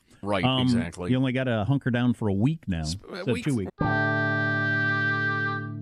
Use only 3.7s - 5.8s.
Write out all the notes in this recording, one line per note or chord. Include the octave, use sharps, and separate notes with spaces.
A2 D3 G4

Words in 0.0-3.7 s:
Right, um, exactly. You only got to hunker down for a week now. A week, two weeks.